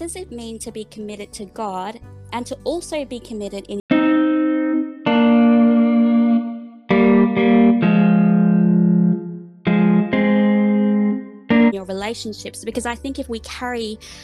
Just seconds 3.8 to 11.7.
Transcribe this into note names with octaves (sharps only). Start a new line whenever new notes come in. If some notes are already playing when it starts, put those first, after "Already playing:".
C4 D#4
A#3 D4
G3 A#3
G3 A#3
F3 G#3
F3 G#3
G#3 C4
A#3 D4